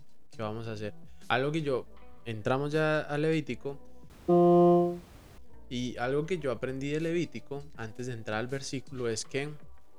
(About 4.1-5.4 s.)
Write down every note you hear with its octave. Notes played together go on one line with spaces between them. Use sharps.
F3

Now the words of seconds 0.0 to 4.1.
¿Qué vamos a hacer? Algo que yo, entramos ya a Levítico